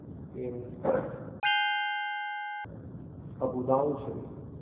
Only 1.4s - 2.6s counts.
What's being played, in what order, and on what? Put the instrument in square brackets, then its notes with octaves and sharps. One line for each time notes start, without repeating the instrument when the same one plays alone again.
[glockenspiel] G#5 F#6 G6 C7 F7 G7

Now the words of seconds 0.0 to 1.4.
in